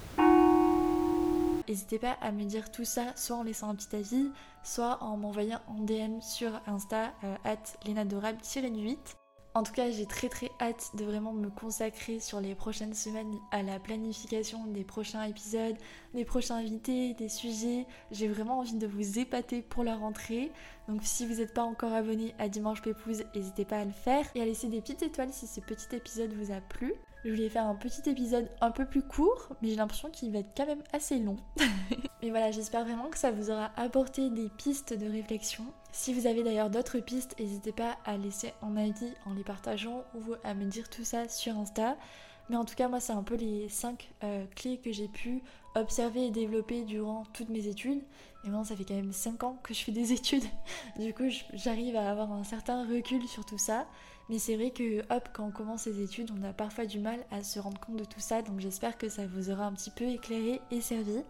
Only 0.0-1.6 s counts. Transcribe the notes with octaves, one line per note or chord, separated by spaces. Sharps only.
D#4 F4 F#5 G#5 A#5 C#6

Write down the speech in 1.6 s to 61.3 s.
N'hésitez pas à me dire tout ça, soit en laissant un petit avis, soit en m'envoyant en DM sur Insta, euh, at lenadorable-8. En tout cas, j'ai très très hâte de vraiment me consacrer sur les prochaines semaines à la planification des prochains épisodes, des prochains invités, des sujets. J'ai vraiment envie de vous épater pour la rentrée. Donc si vous n'êtes pas encore abonné à Dimanche Pépouze, n'hésitez pas à le faire et à laisser des petites étoiles si ce petit épisode vous a plu. Je voulais faire un petit épisode un peu plus court, mais j'ai l'impression qu'il va être quand même assez long. mais voilà, j'espère vraiment que ça vous aura apporté des pistes de réflexion. Si vous avez d'ailleurs d'autres pistes, n'hésitez pas à laisser en avis en les partageant ou à me dire tout ça sur Insta. Mais en tout cas, moi, c'est un peu les 5 euh, clés que j'ai pu observer et développer durant toutes mes études. Et maintenant, ça fait quand même 5 ans que je fais des études. du coup, j'arrive à avoir un certain recul sur tout ça. Mais c'est vrai que, hop, quand on commence ses études, on a parfois du mal à se rendre compte de tout ça. Donc j'espère que ça vous aura un petit peu éclairé et servi.